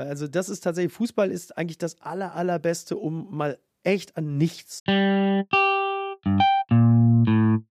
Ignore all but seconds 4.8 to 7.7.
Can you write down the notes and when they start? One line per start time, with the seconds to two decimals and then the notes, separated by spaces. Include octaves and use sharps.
4.88 G3
5.53 G4
6.26 G2
6.40 G5
6.71 A#2
7.27 A2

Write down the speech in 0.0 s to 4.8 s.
Also das ist tatsächlich, Fußball ist eigentlich das aller, allerbeste, um mal echt an nichts